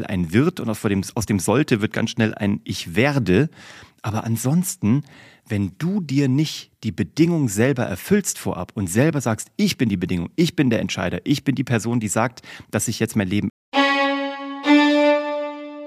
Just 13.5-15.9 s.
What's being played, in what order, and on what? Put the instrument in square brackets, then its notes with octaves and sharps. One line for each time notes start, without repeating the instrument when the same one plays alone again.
[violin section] C#4
D4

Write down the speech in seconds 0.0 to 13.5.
ein Wird und aus dem, aus dem Sollte wird ganz schnell ein Ich werde. Aber ansonsten wenn du dir nicht die Bedingung selber erfüllst vorab und selber sagst, ich bin die Bedingung, ich bin der Entscheider, ich bin die Person, die sagt, dass ich jetzt mein Leben